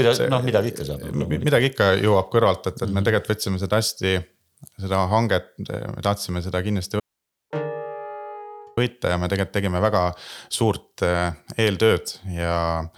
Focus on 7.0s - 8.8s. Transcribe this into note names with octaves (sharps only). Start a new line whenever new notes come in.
D3 D#3 G#4 A#4 D5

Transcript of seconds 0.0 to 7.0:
kuidas, noh midagi ikka saab. midagi ikka jõuab kõrvalt, et, et me tegelikult võtsime seda hästi, seda hanget, me tahtsime seda kindlasti